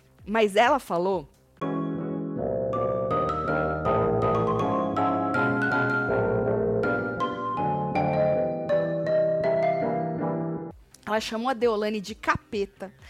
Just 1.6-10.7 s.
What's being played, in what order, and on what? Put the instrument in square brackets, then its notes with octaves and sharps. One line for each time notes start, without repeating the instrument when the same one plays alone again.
[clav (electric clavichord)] E3 G#3 C#4 F#4 [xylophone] C#6
[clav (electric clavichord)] E3 G#3 C#4 F#4
C2 A#2 F#3 B3
[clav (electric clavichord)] C2 A#2 F#3 B3 [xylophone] D6
[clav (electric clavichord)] D#2 D#3 G3 A#3 D4 [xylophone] D#6
[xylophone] E6
[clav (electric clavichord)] D#2 D#3 G3 A#3 D4 [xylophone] F6
[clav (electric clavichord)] A#1 A2 E3 [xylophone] D#6
[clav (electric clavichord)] A#1 A2 E3 [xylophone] D#6
[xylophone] C#6
C6
[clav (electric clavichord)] G#2 F3 G#3 C#4 E4 [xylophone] C#6
[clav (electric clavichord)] G#2 F3 G#3 C#4 E4 [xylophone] E6
[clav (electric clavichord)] B2 G#3 C#4 F4 G#4 [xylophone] F6
[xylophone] F#6
[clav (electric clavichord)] B2 G#3 C#4 F4 G#4 [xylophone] F6
[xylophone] F6
[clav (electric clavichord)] A#1 A2 F#3 A3 C4
A#1 A2 F#3 A3 C4
[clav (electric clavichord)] A#2 G3 B3 D4 F4 [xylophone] F6
[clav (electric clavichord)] A#2 G3 B3 D4 F4 [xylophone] C6
[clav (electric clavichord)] F2 D3 F#3 A3 D4 [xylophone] G#5
[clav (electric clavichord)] F2 D3 F#3 A3 D4 [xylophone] G5
[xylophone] D#5
[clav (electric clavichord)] E3 G3 B3
[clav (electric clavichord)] E3 G3 B3 [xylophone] D5
[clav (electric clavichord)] C3 E3 G3 [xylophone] D#5
[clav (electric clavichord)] C3 E3 G3 [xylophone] E5
[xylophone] F5
[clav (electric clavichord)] E3 G3 A#3 D4
E3 G3 A#3 D4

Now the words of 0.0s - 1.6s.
mas ela falou...